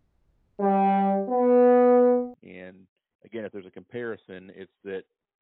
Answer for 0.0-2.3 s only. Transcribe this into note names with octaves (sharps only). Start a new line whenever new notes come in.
G3
B3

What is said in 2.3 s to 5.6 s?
And again, if there's a comparison, it's that